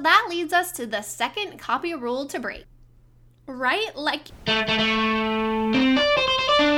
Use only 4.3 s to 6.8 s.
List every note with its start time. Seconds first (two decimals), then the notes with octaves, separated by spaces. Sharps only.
4.48 A3
4.69 A3
4.79 A3
5.74 C4
5.97 D5
6.17 C5
6.28 C5
6.39 C5
6.49 D5
6.59 D4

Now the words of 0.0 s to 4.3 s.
that leads us to the second copy rule to break. Write like